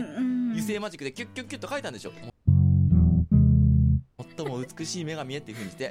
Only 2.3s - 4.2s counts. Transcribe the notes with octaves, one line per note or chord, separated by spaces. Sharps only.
F#2 C#3
D#1 E2 F#3
D#2 C3 E3 G#3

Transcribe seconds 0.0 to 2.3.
うん。油性マジックでキュッキュッキュッと書いたんでしょ